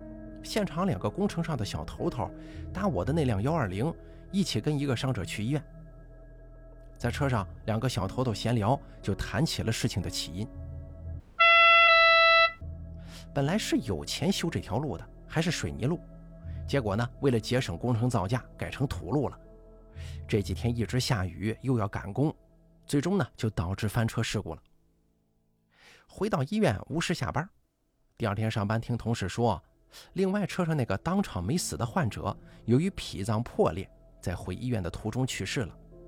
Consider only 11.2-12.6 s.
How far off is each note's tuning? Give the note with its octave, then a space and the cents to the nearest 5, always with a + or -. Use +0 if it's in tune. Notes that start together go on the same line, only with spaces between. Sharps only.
E5 +35
E5 +10